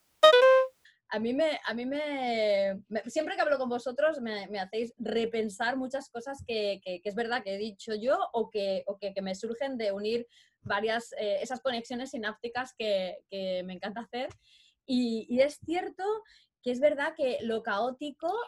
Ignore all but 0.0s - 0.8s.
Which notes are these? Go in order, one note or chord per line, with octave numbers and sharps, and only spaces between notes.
D#5
B4
C5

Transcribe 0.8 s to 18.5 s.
a mí me, a mí me, siempre que hablo con vosotros me, me hacéis repensar muchas cosas que, que, es verdad que he dicho yo o que, o que, me surgen de unir varias, eh, esas conexiones sinápticas que, me encanta hacer. Y, y, es cierto que es verdad que lo caótico